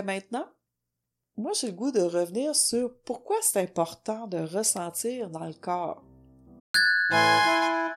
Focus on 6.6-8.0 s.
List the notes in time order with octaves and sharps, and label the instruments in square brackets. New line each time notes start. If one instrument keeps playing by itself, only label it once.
[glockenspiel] F#6 G#6 A6
[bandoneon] A2 E3 E4 [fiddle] G#5 C6
[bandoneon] E4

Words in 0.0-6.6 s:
maintenant? Moi, j'ai le goût de revenir sur pourquoi c'est important de ressentir dans le corps.